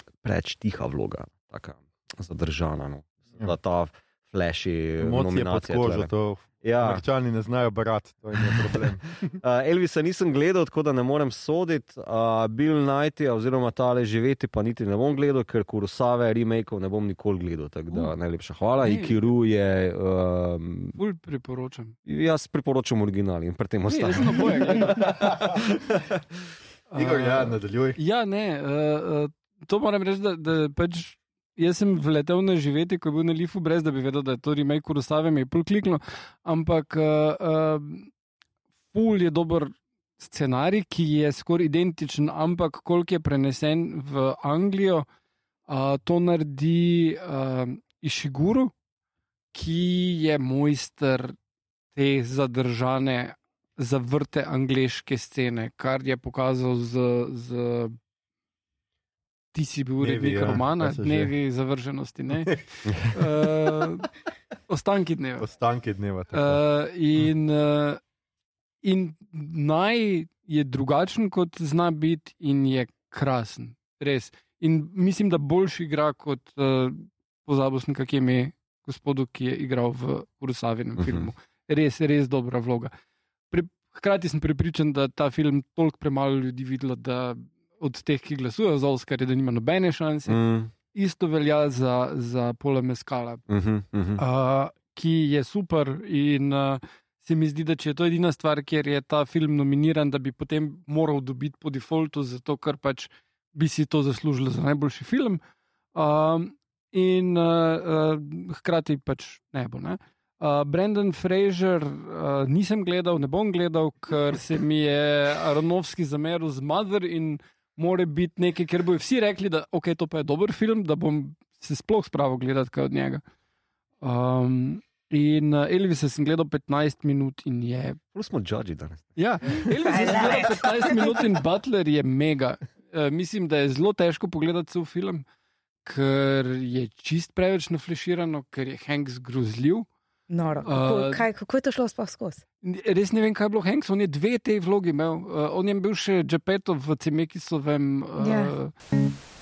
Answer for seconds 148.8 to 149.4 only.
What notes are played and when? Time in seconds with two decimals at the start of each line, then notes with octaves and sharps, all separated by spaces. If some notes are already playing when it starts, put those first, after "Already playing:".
148.92 C#3 G#3 C#4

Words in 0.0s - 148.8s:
preveč tiha vloga, tako zadržana. No. Ja. Da ta flashy Emocije pod kožo, tlele. to Ja. američani ne znajo brati, to je njihov problem. Uh, Elvisa nisem gledal, tako da ne morem soditi. Uh, Bill Knighty, oziroma tale živeti, pa niti ne bom gledal, ker kurosave, remakeov ne bom nikoli gledal. Tako da Uh. najlepša hvala. Ej. Ikiru je, um, Bolj priporočam. jaz priporočam original in pri tem Ne, ostanem. jaz na boje gledam. Igor, ja, Uh, nadaljuj. Ja, ne, uh, uh, to moram reči, da, da pač jaz sem vletel na živeti, ko je bil na Lifu, brez da bi vedel, da je to remake Kurosave, mi je pol kliknil. Ampak uh, uh, ful je dober scenarij, ki je skoraj identičen, ampak koliko je prenesen v Anglijo, uh, to naredi uh, Išiguru, ki je mojster te zadržane zavrte angleške scene, kar je pokazal z. z Ti si bil Dnevi, urednik ja, romana, so že? dnevi zavrženosti. ne? uh, ostanki dneva. Ostanki dneva. tako. Uh, in, uh, in naj je drugačen, kot zna biti, in je krasen, res. In mislim, da boljši igra kot uh, pozabil sem, kak je ime gospodu, ki je igral v Urusavinem uh Mhm. -huh. filmu. Res, res dobra vloga. Pri, hkrati sem prepričan, da ta film toliko premalo ljudi videlo, da od teh, ki glasujejo za Oscar, da nima nobene šanse. Mm. Mm, Isto velja za, za Pola Meskala, uh -huh, uh -huh. uh, ki je super. In uh, se mi zdi, da če je to edina stvar, kjer je ta film nominiran, da bi potem moral dobiti po defaultu, zato ker pač bi si to zaslužil za najboljši film. Um, in uh, uh, hkrati pač ne bo. Ne? Uh, Brendan Fraser uh, nisem gledal, ne bom gledal, ker se mi je Aronovski zameril z Mother in more biti nekaj, ker bojo vsi rekli, da okay, to pa je dober film, da bom se sploh spravil gledati kaj od njega. Um, in uh, Elvisa sem gledal 15 minut in je. Prav smo judži danes. Ja, Elvis je gledal 15 minut in Butler je mega. Uh, mislim, da je zelo težko pogledati cel film, ker je čist preveč nafleširano, ker je Hanks grozljiv. Noro. Kako, Uh, kaj, kako je to šlo sploh skozi? Res ne vem, kaj je bilo Hanks, on je dve te vlogi imel. Uh, on je bil še Džepeto v Cemekisovem uh, Ja.